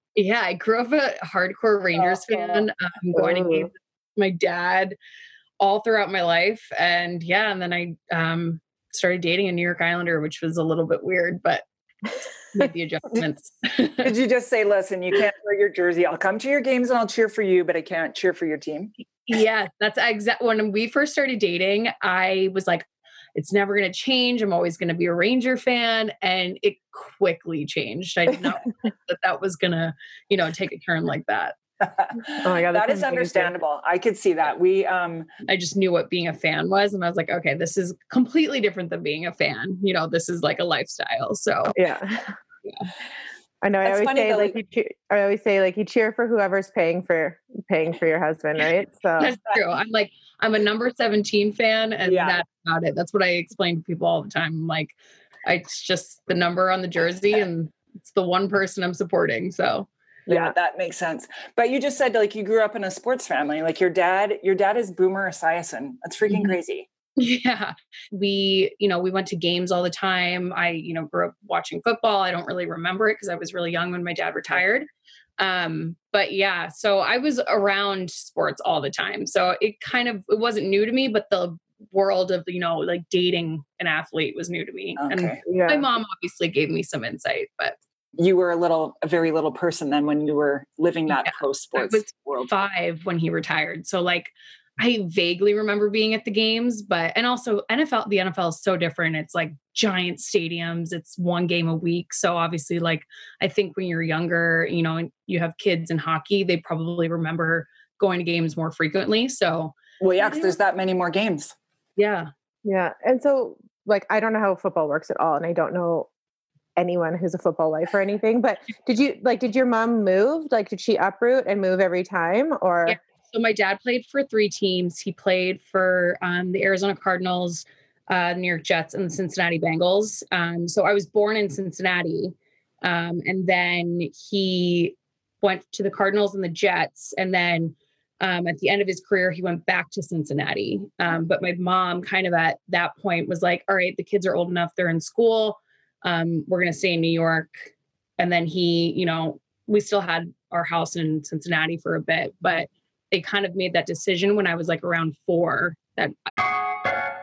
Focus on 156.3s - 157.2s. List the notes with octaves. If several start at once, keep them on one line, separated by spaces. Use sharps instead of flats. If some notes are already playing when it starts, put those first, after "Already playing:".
G#4 F#5 C#6
C#5 F5 F#5 G#5 A5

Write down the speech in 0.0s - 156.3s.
Yeah, I grew up a hardcore Rangers oh, fan. Um, going to games with my dad all throughout my life, and yeah, and then I um, started dating a New York Islander, which was a little bit weird, but made the adjustments. Did you just say, "Listen, you can't wear your jersey. I'll come to your games and I'll cheer for you, but I can't cheer for your team"? yeah, that's exact. When we first started dating, I was like, it's never going to change. I'm always going to be a Ranger fan. And it quickly changed. I did not that that was going to, you know, take a turn like that. oh my god, that is understandable. I could see that. We um I just knew what being a fan was and I was like, okay, this is completely different than being a fan. You know, this is like a lifestyle. So yeah. yeah. I know. I always say though, like, you cheer, I always say like you cheer for whoever's paying for paying for your husband, right? So that's true. I'm like I'm a number 17 fan, and yeah. that's about it. That's what I explain to people all the time. I'm like, I, it's just the number on the jersey, and it's the one person I'm supporting. So yeah, that makes sense. But you just said like you grew up in a sports family. Like your dad, your dad is Boomer Esiason. That's freaking mm-hmm. crazy. Yeah. We, you know, we went to games all the time. I, you know, grew up watching football. I don't really remember it because I was really young when my dad retired. Um, but yeah, so I was around sports all the time. So it kind of it wasn't new to me, but the world of, you know, like dating an athlete was new to me. Okay. And yeah. my mom obviously gave me some insight, but you were a little a very little person then when you were living that yeah, post sports world. Five when he retired. So like I vaguely remember being at the games, but and also NFL, the NFL is so different. It's like giant stadiums, it's one game a week. So obviously, like I think when you're younger, you know, and you have kids in hockey, they probably remember going to games more frequently. So well, yeah, because there's that many more games. Yeah. Yeah. And so like I don't know how football works at all. And I don't know anyone who's a football wife or anything, but did you like did your mom move? Like did she uproot and move every time or yeah so my dad played for three teams. He played for um, the Arizona Cardinals, uh, New York Jets, and the Cincinnati Bengals. Um, so I was born in Cincinnati, um, and then he went to the Cardinals and the Jets, and then um, at the end of his career, he went back to Cincinnati. Um, but my mom, kind of at that point, was like, "All right, the kids are old enough; they're in school. Um, we're going to stay in New York." And then he, you know, we still had our house in Cincinnati for a bit, but they kind of made that decision when I was like around four that